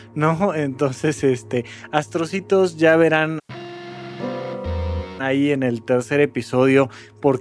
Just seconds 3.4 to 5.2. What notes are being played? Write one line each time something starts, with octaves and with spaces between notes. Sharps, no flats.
C2 F4
G3 B3 C5
E2 F#3 A#4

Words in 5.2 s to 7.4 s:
ahí en el tercer episodio por